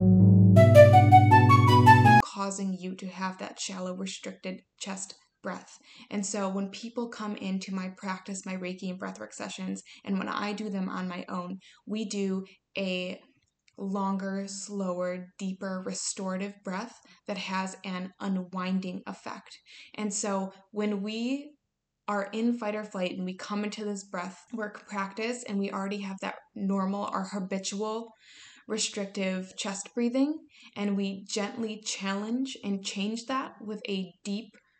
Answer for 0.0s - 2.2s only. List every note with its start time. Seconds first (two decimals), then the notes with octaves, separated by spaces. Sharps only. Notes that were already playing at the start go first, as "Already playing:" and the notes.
Already playing: A1 G#2 F#3
0.20 G#2
0.56 B2 E5
0.75 D5
0.93 D4 F#5
1.12 F#5
1.30 B2 A5
1.49 C#6
1.67 B2 B5
1.86 A5
2.05 A3 G#5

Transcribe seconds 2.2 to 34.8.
causing you to have that shallow, restricted chest breath. And so when people come into my practice, my Reiki and breathwork sessions, and when I do them on my own, we do a longer, slower, deeper restorative breath that has an unwinding effect. And so when we are in fight or flight and we come into this breath work practice and we already have that normal or habitual restrictive chest breathing, and we gently challenge and change that with a deep,